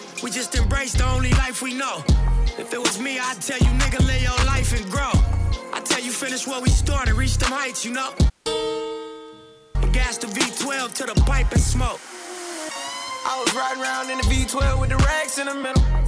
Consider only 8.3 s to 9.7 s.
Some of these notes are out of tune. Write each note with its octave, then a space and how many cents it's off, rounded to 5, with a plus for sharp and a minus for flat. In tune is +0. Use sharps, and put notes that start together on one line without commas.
D#4 +25 A4 +35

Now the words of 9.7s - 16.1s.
Gas the V12 to the pipe and smoke. I was riding around in the V12 with the racks in the middle.